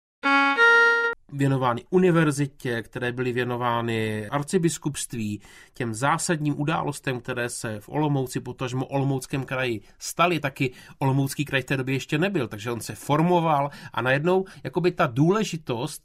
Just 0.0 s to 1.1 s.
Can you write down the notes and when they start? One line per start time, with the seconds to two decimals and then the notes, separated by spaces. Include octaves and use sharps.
0.24 C#4
0.57 A#4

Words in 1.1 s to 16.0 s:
věnovány univerzitě, které byly věnovány arcibiskupství, těm zásadním událostem, které se v Olomouci, potažmo Olomouckém kraji staly, taky Olomoucký kraj v té době ještě nebyl, takže on se formoval a najednou jakoby ta důležitost